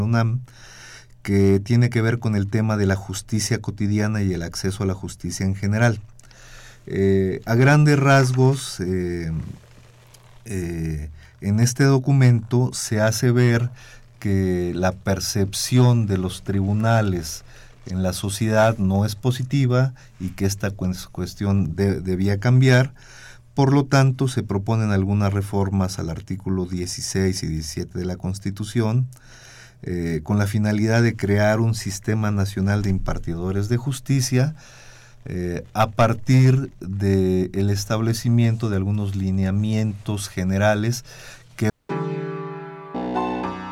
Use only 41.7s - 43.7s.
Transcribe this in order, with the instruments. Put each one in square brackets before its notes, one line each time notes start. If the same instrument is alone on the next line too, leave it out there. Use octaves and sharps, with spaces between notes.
[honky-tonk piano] D3 E3 G3
[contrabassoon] B1
[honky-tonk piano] F#4 A5 C6
F#2 D6